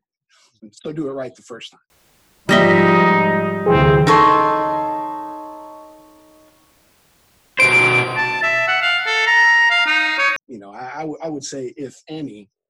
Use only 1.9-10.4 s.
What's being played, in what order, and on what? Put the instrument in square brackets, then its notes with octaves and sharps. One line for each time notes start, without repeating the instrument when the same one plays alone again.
[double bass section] G#2 F3 G#3 [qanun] G3 D#5 E5 [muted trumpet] D#4
[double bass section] D2 C3 E3 [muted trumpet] C4 [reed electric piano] G#4
[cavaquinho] D#4 A4 C#5 C6
[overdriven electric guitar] B2 C5 [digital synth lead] D7
[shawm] A5
E5
F#5
F5
A4
A#5
F5
D#4
C#5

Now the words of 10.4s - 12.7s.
You know, I, I, w- I would say, if any,